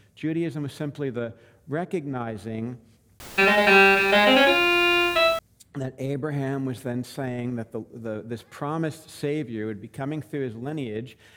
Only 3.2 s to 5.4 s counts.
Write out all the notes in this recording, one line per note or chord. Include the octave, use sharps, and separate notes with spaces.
G3
G#3
G#3
G3
G3
G#3
C4
C#4
F4
E5